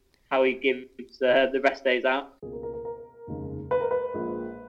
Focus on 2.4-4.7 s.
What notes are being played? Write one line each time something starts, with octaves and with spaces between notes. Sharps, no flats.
C#2 B2 A#3 G#4
A#4
A#4
A#4
A#4
F1 D#2 C#3 G#3
B4
A#4
B4
A#1 A#2 G#3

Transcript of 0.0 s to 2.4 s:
how he gives uh, the rest days out.